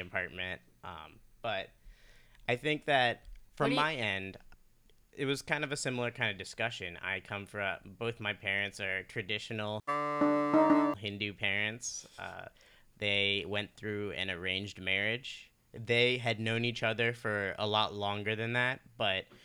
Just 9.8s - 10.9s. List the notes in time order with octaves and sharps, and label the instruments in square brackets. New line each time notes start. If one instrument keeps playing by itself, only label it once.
[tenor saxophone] D3
[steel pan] D4
D#4
D4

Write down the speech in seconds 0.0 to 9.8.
apartment um, but i think that from you- my end it was kind of a similar kind of discussion. I come from both my parents are traditional